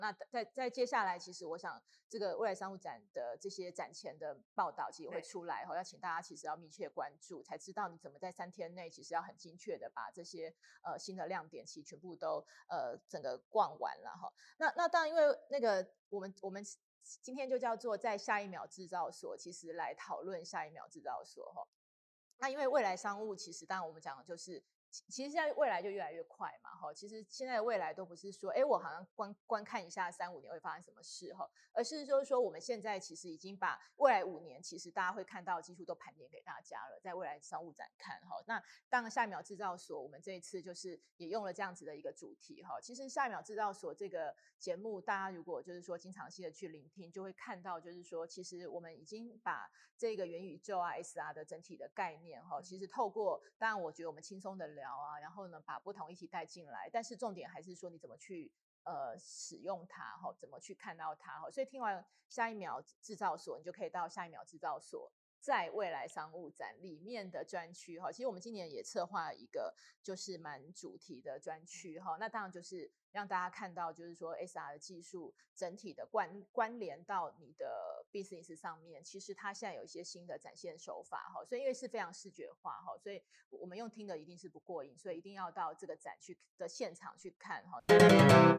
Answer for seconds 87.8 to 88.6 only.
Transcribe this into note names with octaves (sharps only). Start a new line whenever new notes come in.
F3 G#3
F3 G#3
E3 G3
C#3
C3 E3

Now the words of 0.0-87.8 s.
那在在接下来，其实我想这个未来商务展的这些展前的报道其实会出来哈，要请大家其实要密切关注，才知道你怎么在三天内其实要很精确的把这些呃新的亮点其实全部都呃整个逛完了哈。那那当然，因为那个我们我们今天就叫做在下一秒制造所，其实来讨论下一秒制造所哈。那因为未来商务其实当然我们讲的就是。其实现在未来就越来越快嘛，哈，其实现在的未来都不是说，哎，我好像观观看一下三五年会发生什么事，哈，而是就是说，我们现在其实已经把未来五年，其实大家会看到技术都盘点给大家了，在未来商务展看，哈，那当下一秒制造所，我们这一次就是也用了这样子的一个主题，哈，其实下一秒制造所这个节目，大家如果就是说经常性的去聆听，就会看到就是说，其实我们已经把这个元宇宙啊、SR 的整体的概念，哈，其实透过，当然我觉得我们轻松的聊。聊啊，然后呢，把不同议题带进来，但是重点还是说你怎么去呃使用它哈，怎么去看到它哈。所以听完下一秒制造所，你就可以到下一秒制造所，在未来商务展里面的专区哈。其实我们今年也策划一个就是蛮主题的专区哈，那当然就是。让大家看到，就是说 SR 的技术整体的关关联到你的 business 上面，其实它现在有一些新的展现手法哈，所以因为是非常视觉化哈，所以我们用听的一定是不过瘾，所以一定要到这个展去的现场去看哈。